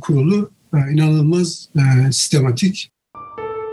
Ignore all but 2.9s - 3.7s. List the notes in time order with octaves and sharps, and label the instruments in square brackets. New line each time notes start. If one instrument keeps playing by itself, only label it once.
[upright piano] D6
A4